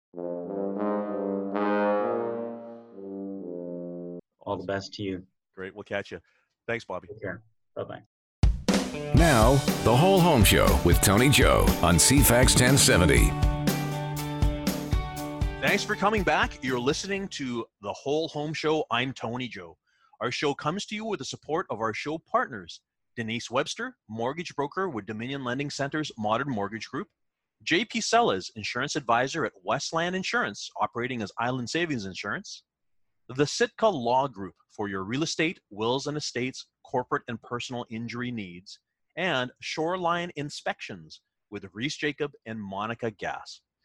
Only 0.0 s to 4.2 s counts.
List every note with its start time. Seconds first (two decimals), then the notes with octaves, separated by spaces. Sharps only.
0.14 F2
0.45 G2
0.76 G#2
1.06 G2
1.52 G#2
1.99 A#2
2.92 G2
3.39 F2